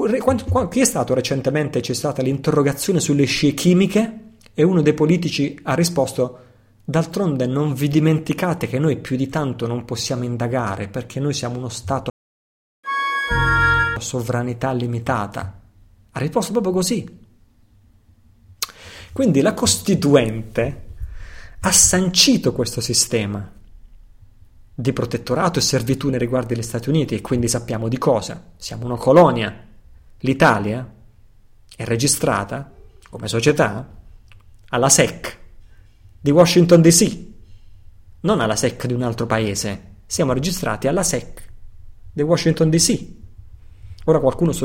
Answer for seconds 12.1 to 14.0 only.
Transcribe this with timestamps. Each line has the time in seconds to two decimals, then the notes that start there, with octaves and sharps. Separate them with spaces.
12.88 C#6 G#6
13.31 F1 E4 A#4